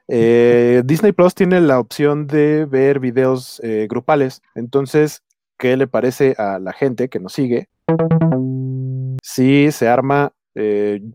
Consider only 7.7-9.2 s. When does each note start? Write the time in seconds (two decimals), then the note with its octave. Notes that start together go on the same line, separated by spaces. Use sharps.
7.89 E3
7.99 E3
8.11 E3
8.21 E3
8.32 C3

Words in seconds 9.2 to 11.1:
Si se arma, eh,